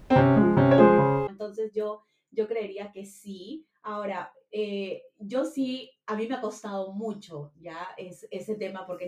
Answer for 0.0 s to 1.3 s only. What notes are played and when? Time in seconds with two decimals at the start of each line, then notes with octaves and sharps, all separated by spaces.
0.10 C4
0.16 C3 C#4
0.36 F3 G#3
0.56 C3 C#4
0.71 C#5
0.77 F3 G#3 G#4 C5
0.98 C#3